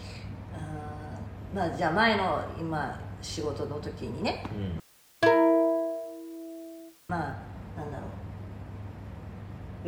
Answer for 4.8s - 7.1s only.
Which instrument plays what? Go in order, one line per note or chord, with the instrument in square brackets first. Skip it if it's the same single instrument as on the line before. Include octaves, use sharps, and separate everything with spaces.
[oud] E4 A#4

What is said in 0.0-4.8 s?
あーまあじゃあ前の今仕事の時にね、うん。